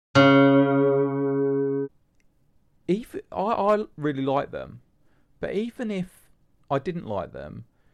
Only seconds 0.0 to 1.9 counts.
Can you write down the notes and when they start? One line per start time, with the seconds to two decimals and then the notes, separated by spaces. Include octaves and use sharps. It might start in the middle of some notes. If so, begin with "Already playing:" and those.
0.15 C#3